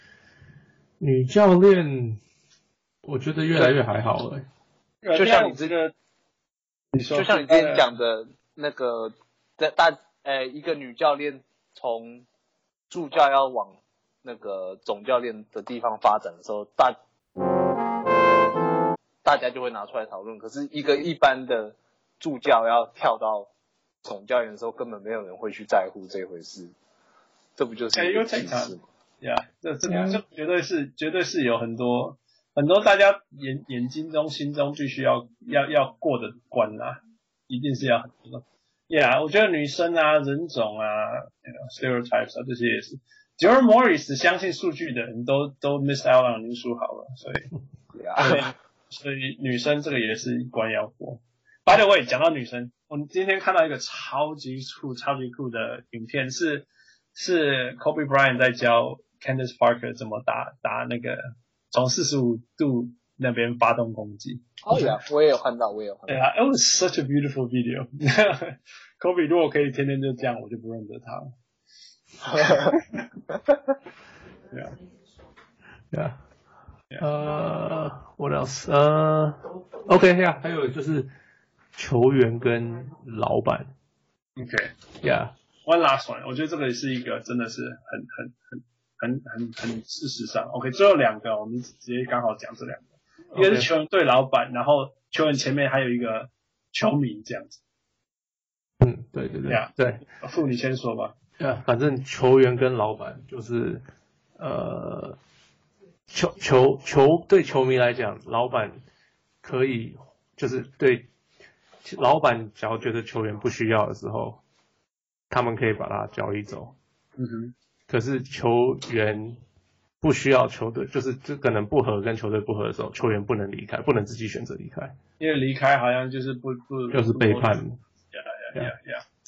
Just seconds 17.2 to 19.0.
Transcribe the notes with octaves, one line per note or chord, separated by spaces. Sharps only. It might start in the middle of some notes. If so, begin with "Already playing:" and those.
F#2 C#3 F3 F#3 C4
A#3 G#4
E2 A#2 A3 F4 C5
E3 F3 B3 C4 A4